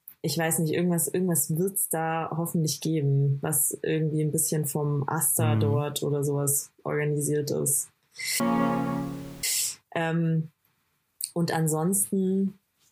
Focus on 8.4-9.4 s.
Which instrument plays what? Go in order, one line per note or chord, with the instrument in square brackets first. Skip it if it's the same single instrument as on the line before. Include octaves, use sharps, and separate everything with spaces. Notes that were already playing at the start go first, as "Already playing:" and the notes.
Already playing: [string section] C#3 F3 A#3 C#4